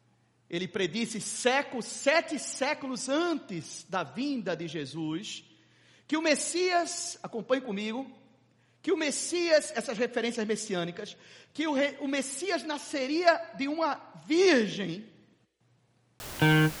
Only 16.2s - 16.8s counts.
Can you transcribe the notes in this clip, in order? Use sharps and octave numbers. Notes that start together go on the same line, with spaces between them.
D#3